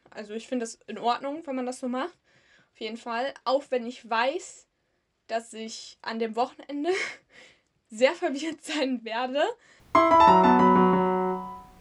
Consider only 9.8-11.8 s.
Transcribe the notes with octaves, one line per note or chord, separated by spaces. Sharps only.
E4 C6
E4 B5
A5
F#3 A#5
B3 A5
F#3 B5
F#3
F#3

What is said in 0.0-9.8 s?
Also ich finde das in Ordnung, wenn man das so macht. Auf jeden Fall. Auch wenn ich weiß, dass ich an dem Wochenende sehr verwirrt sein werde